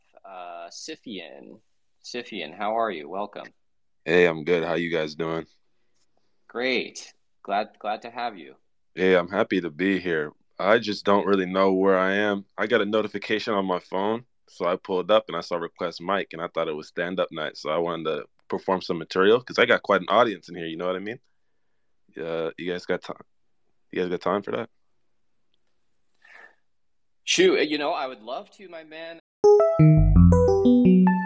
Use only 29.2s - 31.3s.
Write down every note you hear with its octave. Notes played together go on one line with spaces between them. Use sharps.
G#4
E5
D#3
G1
F2
B4
G4
B3
F#3
A5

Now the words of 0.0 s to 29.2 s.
uh, Scythian. Scythian, how are you? Welcome. Hey, I'm good. How you guys doing? Great. Glad glad to have you. Hey, I'm happy to be here. I just don't really know where I am. I got a notification on my phone, so I pulled up and I saw request mic, and I thought it was stand up night, so I wanted to perform some material because I got quite an audience in here. You know what I mean? Yeah, you guys got time? You guys got time for that? Shoot, you know, I would love to, my man.